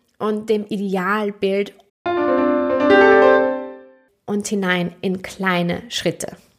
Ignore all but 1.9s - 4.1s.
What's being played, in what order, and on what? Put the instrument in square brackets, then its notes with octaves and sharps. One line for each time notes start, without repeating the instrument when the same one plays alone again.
[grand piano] F4
D4
C4
D4
C4
D4
G4
A4
D5
C5